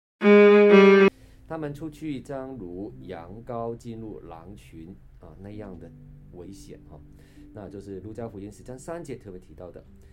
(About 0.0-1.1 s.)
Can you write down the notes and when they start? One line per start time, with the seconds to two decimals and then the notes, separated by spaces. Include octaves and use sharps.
0.22 G#3
0.70 G3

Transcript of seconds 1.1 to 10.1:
他们出去将如羊羔进入狼群啊那样的危险哈。那就是路加福音十章三节特别提到的，